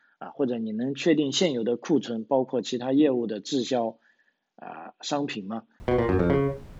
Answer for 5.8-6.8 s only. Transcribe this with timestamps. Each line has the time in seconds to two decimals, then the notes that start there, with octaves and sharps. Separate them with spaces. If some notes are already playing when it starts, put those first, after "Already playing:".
5.88 B2
5.98 A#2
6.09 F#2
6.19 F2
6.30 C#3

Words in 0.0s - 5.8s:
啊，或者你能确定现有的库存包括其他业务的滞销啊商品吗？